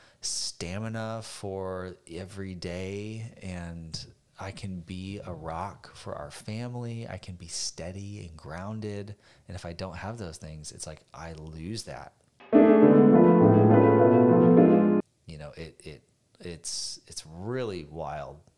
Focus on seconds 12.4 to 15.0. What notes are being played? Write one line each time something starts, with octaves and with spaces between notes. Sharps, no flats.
A3 D4 G#4
D3 G#3 B3
F3 A3 F4 B4
A2 G#3 D4 F4 G#4
A3 C#4 F4 G#4 B4
B2 A3 F4 B4
F3 B3 F4 A4
G#3 D4 F4 G#4